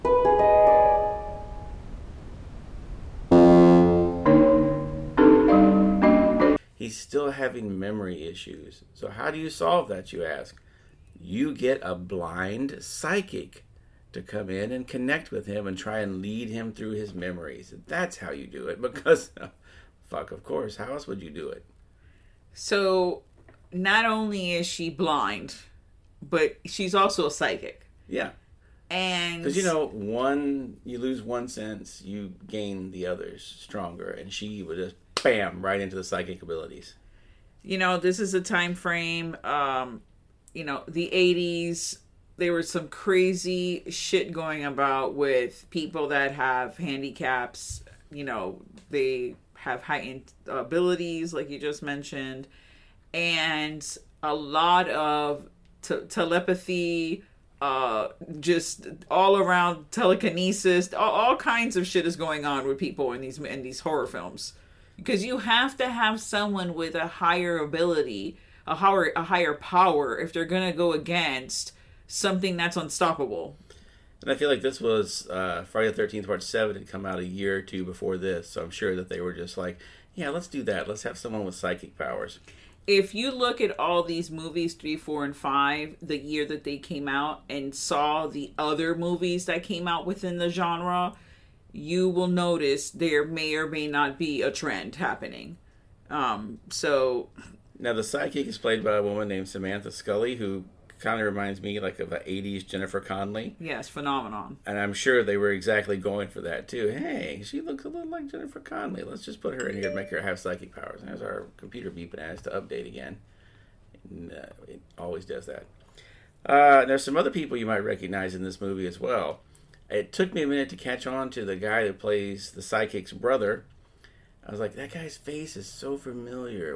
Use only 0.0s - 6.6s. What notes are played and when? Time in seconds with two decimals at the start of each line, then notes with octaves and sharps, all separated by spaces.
0.05 B4
0.25 G#4
0.39 D#5
0.67 D5
3.31 F2
4.26 D3 A#3 D4 D#4 C#5
5.17 C4 D4 D#4 G4 A4 B4
5.48 G3 D4 D#4 D5 F5
6.02 A#3 C#4 D4 F#4 D#5
6.40 D4 F#4 A4 C5 D5